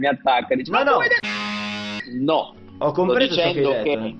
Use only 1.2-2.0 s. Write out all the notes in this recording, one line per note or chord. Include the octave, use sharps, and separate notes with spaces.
G#2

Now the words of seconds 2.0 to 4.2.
no, ho compreso ciò che hai detto, che...